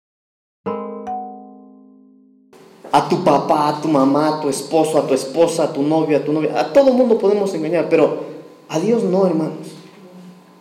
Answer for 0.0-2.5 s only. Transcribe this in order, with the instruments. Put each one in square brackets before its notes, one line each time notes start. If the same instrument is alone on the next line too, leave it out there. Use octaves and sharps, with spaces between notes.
[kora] G#3 C4 [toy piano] A4 A#4 B5
[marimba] F#5